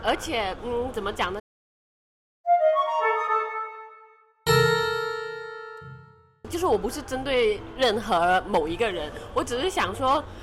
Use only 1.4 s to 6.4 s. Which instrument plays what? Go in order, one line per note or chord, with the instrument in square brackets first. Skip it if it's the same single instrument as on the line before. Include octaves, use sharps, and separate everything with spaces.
[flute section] F5
D#5
C#6
A#5
A4
D#6
A4
[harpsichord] A4 A#4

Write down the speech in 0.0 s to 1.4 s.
而且，嗯，怎么讲呢？